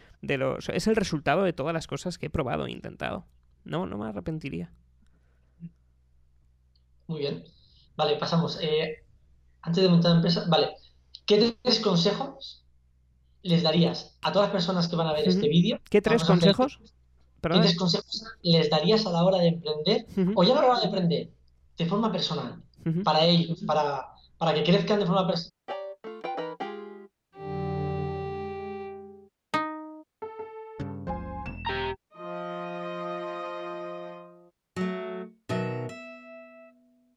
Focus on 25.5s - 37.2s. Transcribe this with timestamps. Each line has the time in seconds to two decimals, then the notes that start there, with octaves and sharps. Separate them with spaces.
25.68 G4 C#5 D5 G#5 A#5
26.04 A3 F4
26.24 F4 B4 G5
26.37 E3 D#4 A#4 B4 B5
26.60 G#3 F4 G4 G#4
27.37 F2 D3 F#3 G4
28.26 G#3
29.54 D#4
30.22 A4
30.39 A4
30.80 G2 C#3
31.07 F#1 C#2 F3 C5 G#5
31.46 E1 E7
31.66 G4 A#5
32.16 F3 D#5
34.76 F#3 A3
35.49 B2 D#3 F#3 E5
35.89 E5